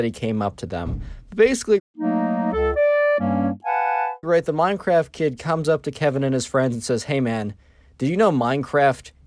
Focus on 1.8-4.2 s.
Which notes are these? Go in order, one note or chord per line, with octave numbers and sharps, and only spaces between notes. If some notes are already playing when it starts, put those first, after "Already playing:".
F#3 A3 A#3 D#4
C#2 A4
D5
G2 G3 A#3 C#4
B4 F5 F#5 G#5 A5